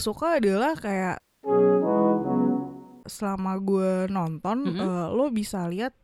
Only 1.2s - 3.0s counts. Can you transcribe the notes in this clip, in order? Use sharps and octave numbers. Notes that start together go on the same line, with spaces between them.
B2 F#3 C#4 G#4
E3 G#3 D#4 F#4 B4
C#2 C#3 F#3 B3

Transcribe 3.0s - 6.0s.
selama gue nonton, eh, lo bisa lihat